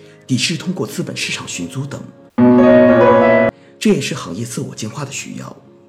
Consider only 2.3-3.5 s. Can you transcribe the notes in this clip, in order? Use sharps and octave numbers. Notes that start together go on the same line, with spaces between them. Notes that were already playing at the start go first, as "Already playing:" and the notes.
B2
C#5
D#5
A#2 C#5
B4
C#5
E5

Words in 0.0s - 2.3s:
抵制通过资本市场寻租等，